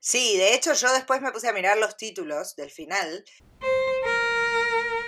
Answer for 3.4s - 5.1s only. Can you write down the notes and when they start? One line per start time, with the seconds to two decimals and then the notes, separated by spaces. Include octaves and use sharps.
3.63 C5
4.04 A#4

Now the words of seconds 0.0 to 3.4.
Sí, de hecho yo después me puse a mirar los títulos del final